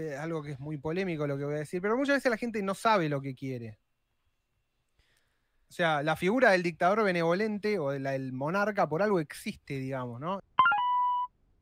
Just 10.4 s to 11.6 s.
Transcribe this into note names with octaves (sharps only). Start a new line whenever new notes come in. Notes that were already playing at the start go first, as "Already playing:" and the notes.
C6
F6
G#5
B5